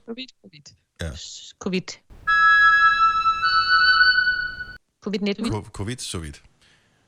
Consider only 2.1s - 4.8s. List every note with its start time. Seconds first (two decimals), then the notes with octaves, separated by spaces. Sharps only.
2.27 E6 G#6
3.42 F#6